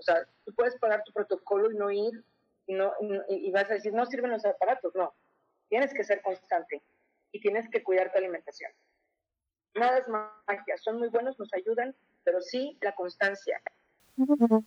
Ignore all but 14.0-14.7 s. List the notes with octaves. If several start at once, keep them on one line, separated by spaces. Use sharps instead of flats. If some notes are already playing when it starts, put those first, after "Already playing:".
C4
D4
A#3
A3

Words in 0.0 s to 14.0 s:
O sea, tú puedes pagar tu protocolo y no ir y, no, y vas a decir, no sirven los aparatos. No, tienes que ser constante y tienes que cuidar tu alimentación. Nada es magia, son muy buenos, nos ayudan, pero sí la constancia